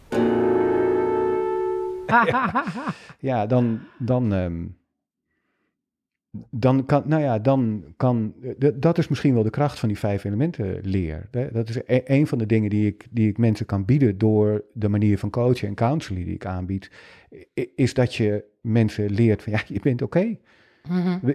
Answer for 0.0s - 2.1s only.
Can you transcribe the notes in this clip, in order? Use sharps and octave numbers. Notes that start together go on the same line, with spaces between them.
F2 A#2 D4 D#4 F#4 G#4 A4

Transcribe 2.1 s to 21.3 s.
Ja, dan, dan, ehm, dan kan, nou ja, dan kan, d- dat is misschien wel de kracht van die vijf elementen leer. Dat is e- een van de dingen die ik, die ik mensen kan bieden door de manier van coachen en counseling die ik aanbied, is dat je mensen leert van ja, je bent oké. Mhm.